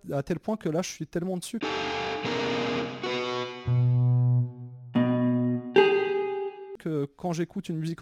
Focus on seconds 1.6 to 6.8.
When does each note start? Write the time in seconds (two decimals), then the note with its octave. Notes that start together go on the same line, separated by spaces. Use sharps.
1.63 D#4 G4 A4 G#5
2.24 C3 B3 C#4 D#4 G#4 A#4
3.03 F#4 B4
3.67 B2
4.96 B2
5.76 G4 G#4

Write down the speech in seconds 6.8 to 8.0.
que quand j'écoute une musique